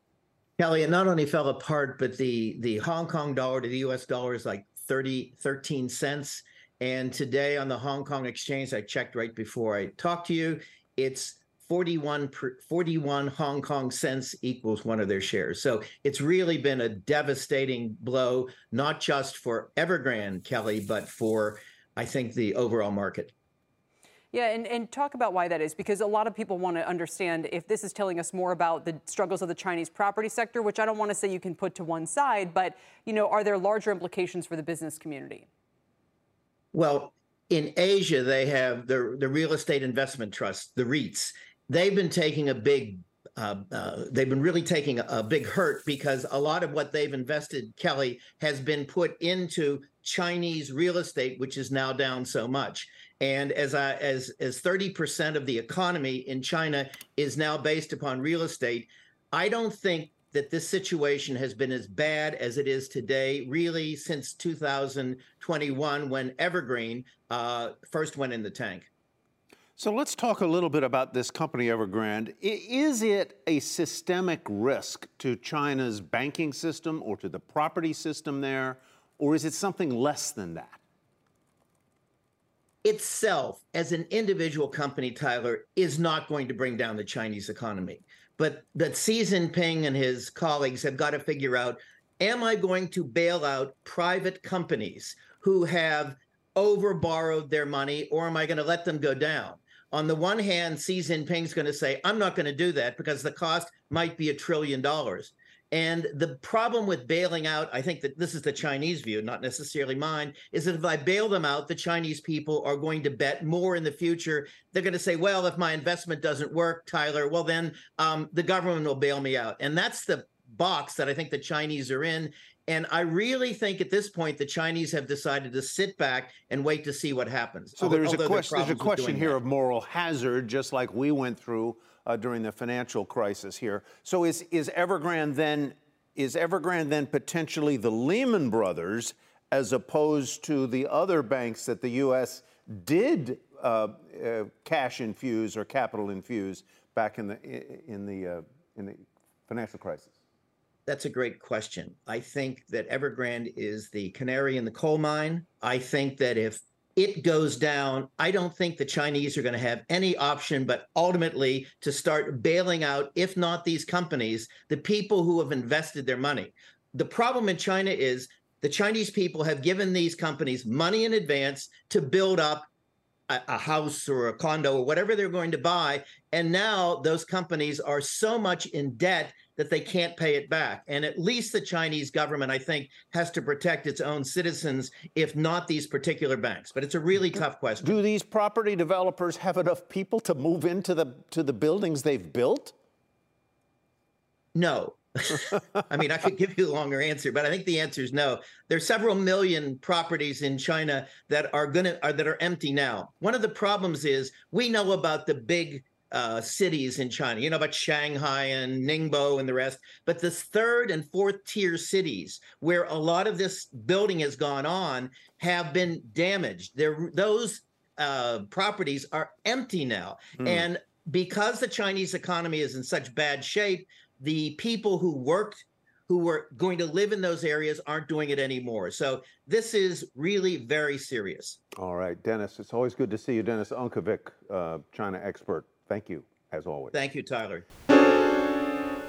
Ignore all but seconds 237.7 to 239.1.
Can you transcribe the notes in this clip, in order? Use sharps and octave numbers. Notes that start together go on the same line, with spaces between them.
C#4 D4 F#4 G#4 A4 C5